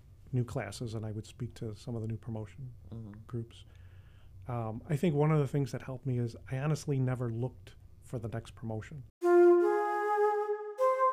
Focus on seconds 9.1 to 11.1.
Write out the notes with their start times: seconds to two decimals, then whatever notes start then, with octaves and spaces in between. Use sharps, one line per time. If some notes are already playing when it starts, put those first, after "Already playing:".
9.22 F4
9.61 G#4
10.79 C5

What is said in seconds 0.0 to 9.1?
new classes, and I would speak to some of the new promotion Mm-hmm. groups. Um, I think one of the things that helped me is I honestly never looked for the next promotion.